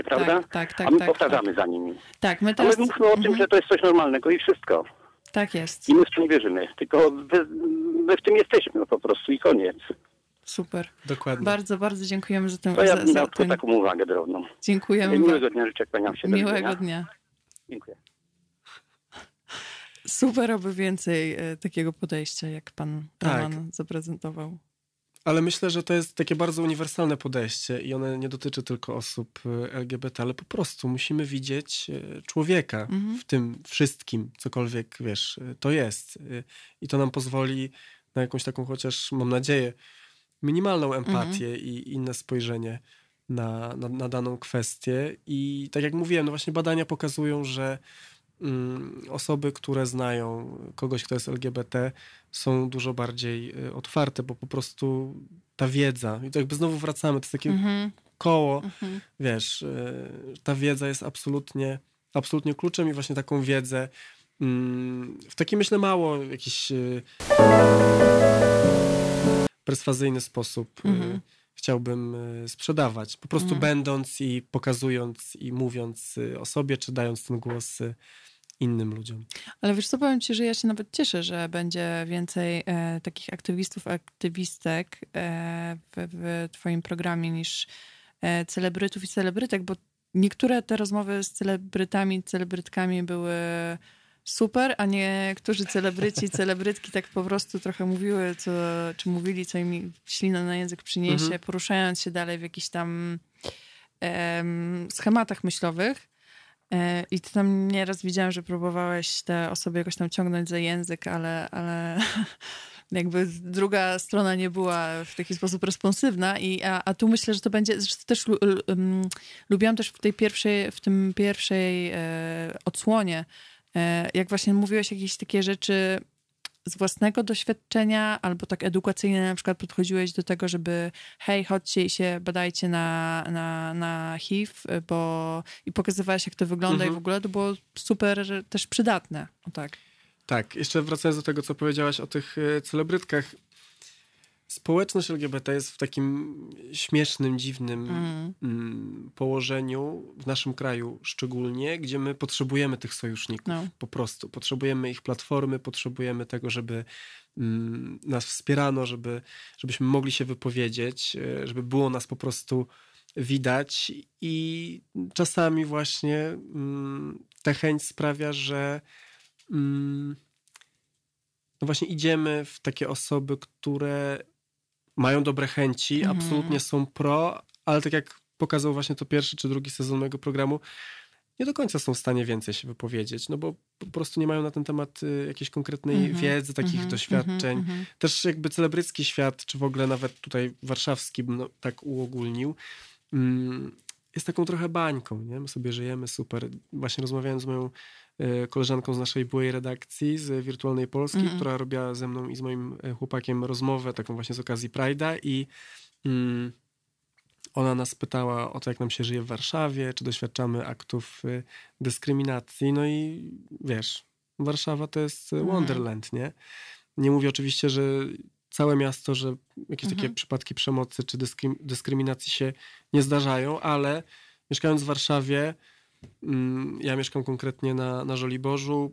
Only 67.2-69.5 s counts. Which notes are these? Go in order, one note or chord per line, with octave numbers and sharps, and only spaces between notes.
D5
A2 G#3 B3 A4 C#5
E5
B4 D5
B4 D5
A2 G#3 B3 B4 D5
C#5 E5
B4 D5
C#3 F#3 A3
C#3 F#3 A3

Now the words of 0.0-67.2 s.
tak, prawda? tak, tak, a my tak, powtarzamy za nimi. Tak, my A my teraz... mówmy o tym, Mhm. że to jest coś normalnego i wszystko. Tak jest, I my w to nie wierzymy. Tylko my, my w tym jesteśmy po prostu i koniec. super. Dokładnie. Bardzo, bardzo dziękujemy za ten... To ja bym tylko ten... Tak, taką uwagę drobną. Dziękujemy. Miłego dnia życzę, kłaniam się. Do Miłego widzenia. dnia. Dziękuję. Super, aby więcej e, takiego podejścia, jak pan Tak. Roman zaprezentował. Ale myślę, że to jest takie bardzo uniwersalne podejście i one nie dotyczy tylko osób y, LGBT, ale po prostu musimy widzieć y, człowieka w tym wszystkim, cokolwiek, wiesz, y, to jest. I to nam pozwoli na jakąś taką chociaż, mam nadzieję, minimalną empatię i inne spojrzenie na, na, na daną kwestię. I tak jak mówiłem, no właśnie badania pokazują, że osoby, które znają kogoś, kto jest LGBT, są dużo bardziej y, otwarte, bo po prostu ta wiedza, i to jakby znowu wracamy, to jest takie koło, wiesz, y, ta wiedza jest absolutnie, absolutnie kluczem i właśnie taką wiedzę mm, w taki, myślę, mało jakiś y,